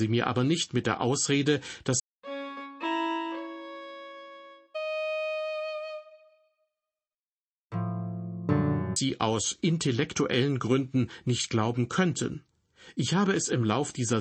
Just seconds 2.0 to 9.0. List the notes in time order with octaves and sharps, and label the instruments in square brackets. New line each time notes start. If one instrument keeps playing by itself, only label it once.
[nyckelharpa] C#4 C#5
E4 A#5
C#5
[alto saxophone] D#5
[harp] A2 F3
[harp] F#2 A#2 G3 [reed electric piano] D3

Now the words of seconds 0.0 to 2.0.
Sie mir aber nicht mit der Ausrede, dass